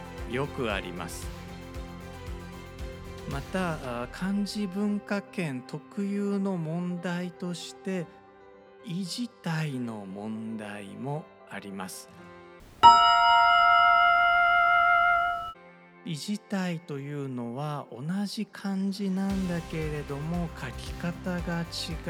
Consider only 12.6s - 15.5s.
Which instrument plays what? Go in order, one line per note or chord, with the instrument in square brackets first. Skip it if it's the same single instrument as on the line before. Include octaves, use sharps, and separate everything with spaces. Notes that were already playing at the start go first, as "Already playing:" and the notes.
[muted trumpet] F5 [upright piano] A#5 [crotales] E6